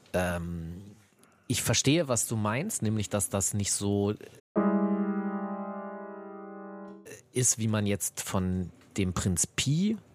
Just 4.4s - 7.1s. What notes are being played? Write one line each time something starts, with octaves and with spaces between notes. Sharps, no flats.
G3 G#3 E4 G4 D#5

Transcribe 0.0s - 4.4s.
ähm, ich verstehe, was du meinst, nämlich, dass das nicht so